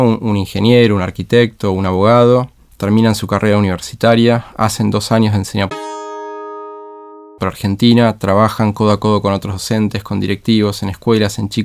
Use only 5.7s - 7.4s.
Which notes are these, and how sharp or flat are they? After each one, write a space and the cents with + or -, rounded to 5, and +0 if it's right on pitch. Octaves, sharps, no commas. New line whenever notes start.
D#4 +0 G#4 +0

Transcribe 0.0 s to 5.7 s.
Un, ingeniero, un arquitecto, un abogado, terminan su carrera universitaria, hacen dos años de enseñar